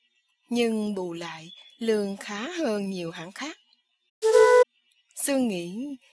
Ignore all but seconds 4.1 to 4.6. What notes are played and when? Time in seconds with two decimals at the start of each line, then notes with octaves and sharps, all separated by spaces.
4.23 A4
4.33 B4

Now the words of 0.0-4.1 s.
Nhưng bù lại, lương khá hơn nhiều hãng khác.